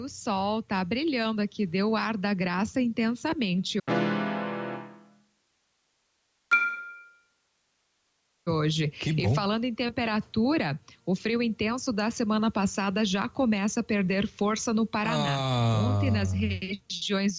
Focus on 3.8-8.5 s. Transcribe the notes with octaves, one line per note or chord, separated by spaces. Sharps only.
C3 E3 G#3 D4 F4 B4
F6 D7